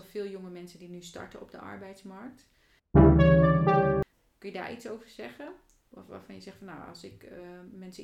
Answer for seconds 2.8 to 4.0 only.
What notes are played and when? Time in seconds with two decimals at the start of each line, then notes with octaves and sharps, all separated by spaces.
2.94 D2 C#3 E3 G3
3.19 C#5
3.42 D5
3.67 G4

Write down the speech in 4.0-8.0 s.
Kun je daar iets over zeggen? Of waarvan je zegt van nou, als ik eh, mensen